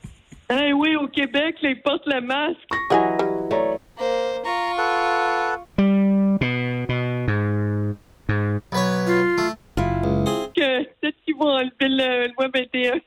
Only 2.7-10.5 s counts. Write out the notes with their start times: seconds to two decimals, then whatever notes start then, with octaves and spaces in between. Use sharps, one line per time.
2.71 C#6 A#6
2.90 E3 F#3 G4 D#5 F#5 G#5
3.19 G3
3.51 A3 C#5 D5 A#5
3.97 A#3 C5
4.45 F4 A#5 C#6
4.78 A4 B4 F#5
5.78 G3
6.41 B2
6.89 B2
7.28 G#2
8.29 G#2
8.72 B1 B4 C#5
9.07 F4
9.38 A3
9.77 F#1 E4 F4
10.04 C#2
10.26 C4 G#4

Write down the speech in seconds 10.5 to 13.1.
Peut-être qu'ils vont enlever la loi 21.